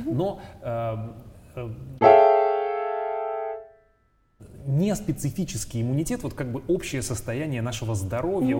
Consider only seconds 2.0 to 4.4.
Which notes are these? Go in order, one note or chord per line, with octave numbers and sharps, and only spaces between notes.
G#4 A4 C#5 E5 F5 G5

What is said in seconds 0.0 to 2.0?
Мгм. Но э, э,